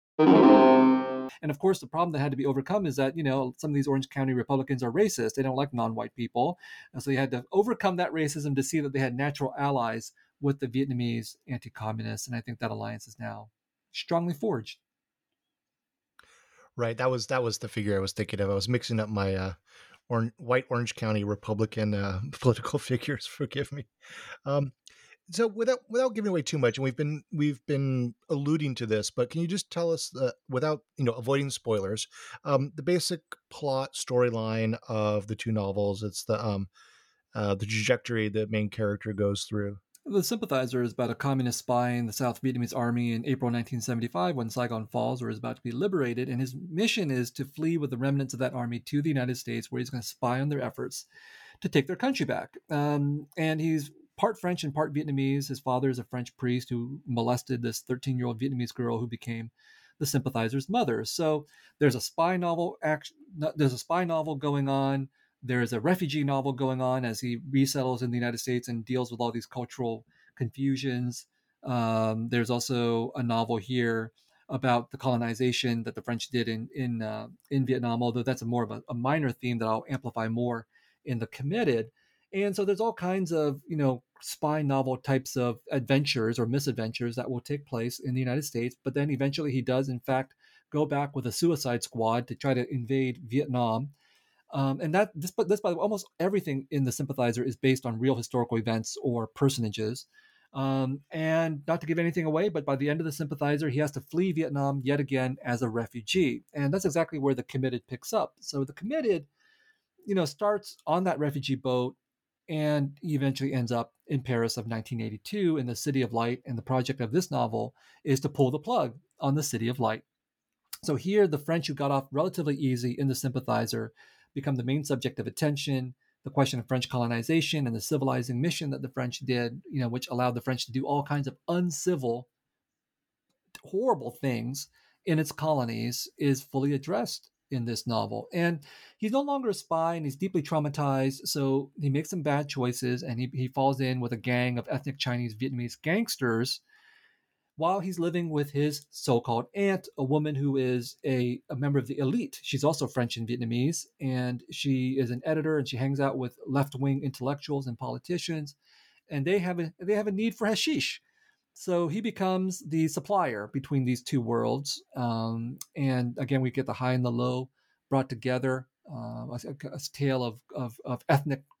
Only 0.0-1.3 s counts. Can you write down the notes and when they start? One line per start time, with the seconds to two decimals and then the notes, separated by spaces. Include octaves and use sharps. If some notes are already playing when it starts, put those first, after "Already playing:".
0.18 D#3
0.26 F#2
0.34 G#2
0.42 C3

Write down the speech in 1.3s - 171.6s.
And of course, the problem that had to be overcome is that you know some of these Orange County Republicans are racist; they don't like non-white people, and so you had to overcome that racism to see that they had natural allies with the Vietnamese anti-communists. And I think that alliance is now strongly forged. Right. That was that was the figure I was thinking of. I was mixing up my uh, or, white Orange County Republican uh, political figures. Forgive me. Um, so without without giving away too much, and we've been we've been alluding to this, but can you just tell us uh, without you know avoiding spoilers, um, the basic plot storyline of the two novels? It's the um, uh, the trajectory the main character goes through. The Sympathizer is about a communist spy in the South Vietnamese army in April 1975 when Saigon falls or is about to be liberated. And his mission is to flee with the remnants of that army to the United States, where he's going to spy on their efforts to take their country back. Um, and he's part French and part Vietnamese. His father is a French priest who molested this 13 year old Vietnamese girl who became the sympathizer's mother. So there's a spy novel. There's a spy novel going on. There's a refugee novel going on as he resettles in the United States and deals with all these cultural confusions. Um, there's also a novel here about the colonization that the French did in in uh, in Vietnam, although that's a more of a, a, minor theme that I'll amplify more in the committed. And so there's all kinds of you know spy novel types of adventures or misadventures that will take place in the United States. But then eventually he does in fact go back with a Suicide Squad to try to invade Vietnam. Um, and that this, but this, by the way, almost everything in the sympathizer is based on real historical events or personages. Um, and not to give anything away, but by the end of the sympathizer, he has to flee Vietnam yet again as a refugee. And that's exactly where the committed picks up. So the committed, you know, starts on that refugee boat and he eventually ends up in Paris of 1982 in the City of Light. And the project of this novel is to pull the plug on the City of Light. So here, the French who got off relatively easy in the sympathizer become the main subject of attention. The question of French colonization and the civilizing mission that the French did, you know, which allowed the French to do all kinds of uncivil, horrible things in its colonies, is fully addressed in this novel. And he's no longer a spy and he's deeply traumatized. So he makes some bad choices and he, he falls in with a gang of ethnic Chinese Vietnamese gangsters while he's living with his so-called aunt, a woman who is a, a member of the elite. She's also French and Vietnamese, and she is an editor, and she hangs out with left-wing intellectuals and politicians, and they have a they have a need for hashish. So he becomes the supplier between these two worlds, um, and again, we get the high and the low brought together. Uh, a, a, tale of, of, of ethnic